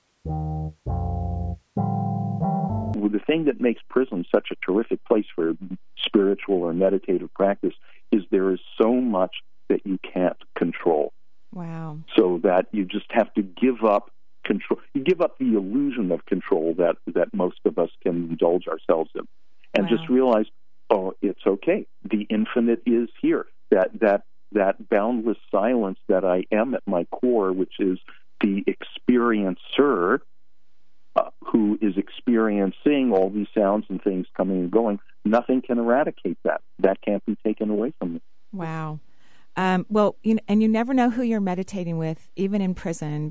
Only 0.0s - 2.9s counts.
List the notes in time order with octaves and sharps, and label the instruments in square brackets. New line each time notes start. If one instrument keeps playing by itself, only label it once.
[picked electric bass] D#2 D#3
B1 F2
A2 D3 F3 G3
D#3 E3 F#3 G3
G#1 G2 A3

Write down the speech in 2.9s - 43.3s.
the thing that makes prison such a terrific place for spiritual or meditative practice is there is so much that you can't control wow. so that you just have to give up control you give up the illusion of control that that most of us can indulge ourselves in and Wow. just realize oh it's okay the infinite is here that that that boundless silence that I am at my core which is the experiencer who is experiencing all these sounds and things coming and going nothing can eradicate that that can't be taken away from me Wow. Um, well, you know, and you never know who you're meditating with, even in prison,